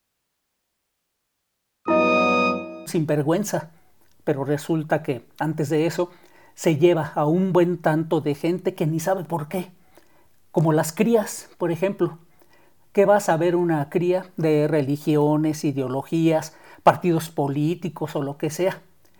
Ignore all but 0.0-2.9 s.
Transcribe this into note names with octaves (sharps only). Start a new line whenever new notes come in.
G2 F#3 B3 E4 D#5 D#6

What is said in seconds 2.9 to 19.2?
sinvergüenza, pero resulta que antes de eso se lleva a un buen tanto de gente que ni sabe por qué, como las crías, por ejemplo. ¿Qué va a saber una cría de religiones, ideologías, partidos políticos o lo que sea.